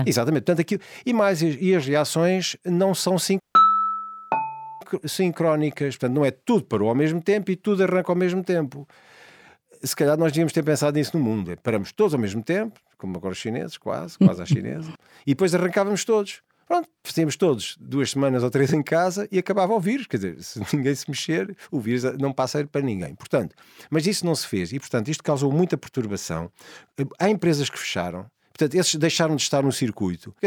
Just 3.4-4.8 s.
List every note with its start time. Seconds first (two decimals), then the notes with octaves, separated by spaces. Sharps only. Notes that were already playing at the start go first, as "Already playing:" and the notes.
3.55 E6
4.32 A5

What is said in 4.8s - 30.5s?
sincrónicas. Portanto, não é tudo parou ao mesmo tempo e tudo arranca ao mesmo tempo. Se calhar nós devíamos ter pensado nisso no mundo. É, paramos todos ao mesmo tempo, como agora os chineses, quase, quase a chinesa, e depois arrancávamos todos. Pronto, fazíamos todos duas semanas ou três em casa e acabava o vírus. Quer dizer, se ninguém se mexer, o vírus não passa para ninguém. Portanto, mas isso não se fez e, portanto, isto causou muita perturbação. Há empresas que fecharam, Portanto, esses deixaram de estar no circuito.